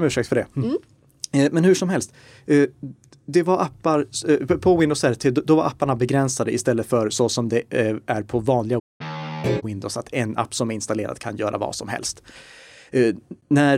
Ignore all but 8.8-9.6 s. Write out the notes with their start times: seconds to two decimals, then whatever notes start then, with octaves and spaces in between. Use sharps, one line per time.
9.01 D#2
9.44 D2 B2 F3 G3 C#4 D#4 G#4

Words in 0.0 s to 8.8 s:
ursäkt för det. Mm. Eh, Men hur som helst, eh, det var appar, eh, på Windows RT, då- var apparna begränsade istället för så som det är på vanliga